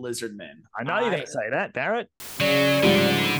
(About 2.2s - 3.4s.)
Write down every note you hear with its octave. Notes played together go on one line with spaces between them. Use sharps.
C#3 F#3 D5
G#2 D3 F3 G3